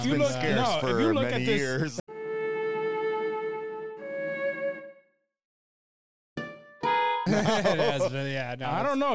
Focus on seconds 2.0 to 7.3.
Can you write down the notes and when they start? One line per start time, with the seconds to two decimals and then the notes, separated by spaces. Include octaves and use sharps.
2.13 A4
4.02 C#5
6.37 D5 D6
6.83 G#4 A#4 B4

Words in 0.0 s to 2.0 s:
It's you been look- scarce no, if for you look at many this- years.